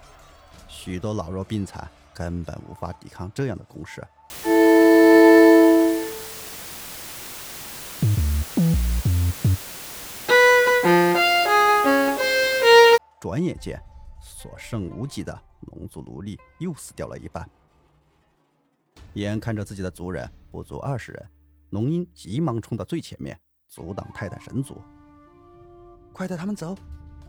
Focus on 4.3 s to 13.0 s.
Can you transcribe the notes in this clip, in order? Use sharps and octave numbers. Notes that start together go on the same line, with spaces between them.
E4 A4
G#2
D2
E3
A#1
F2
F#2
B4
F3
F5
G#4
C#4
C5
A#4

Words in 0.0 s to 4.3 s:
许多老弱病残根本无法抵抗这样的攻势，